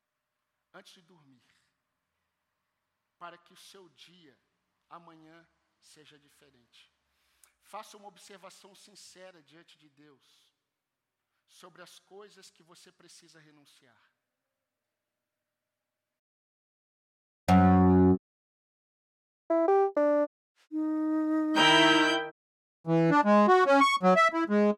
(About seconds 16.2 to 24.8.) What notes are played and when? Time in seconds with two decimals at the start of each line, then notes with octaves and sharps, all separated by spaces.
17.48 F#2
19.50 E4
19.68 G4
19.97 D4
20.72 D#4
21.56 D#3 E4 G5 A#5 G6
22.87 E3
23.11 D4
23.25 G#3
23.48 F#4
23.66 C#4
23.81 C#6
24.03 F#3
24.16 E5
24.33 E4
24.49 G#3